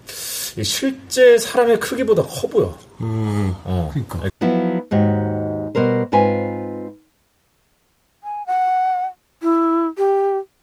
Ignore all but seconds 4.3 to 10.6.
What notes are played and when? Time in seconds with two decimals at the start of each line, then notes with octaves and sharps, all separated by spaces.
4.41 F3 F#3 B3 E4
4.91 D#2 G#2 F#4 G4
5.75 B2 G3 A#4 C5
6.12 G#2 C4 F4 B4 G#5
8.24 G#5
8.46 F#5
9.43 E4
9.98 G4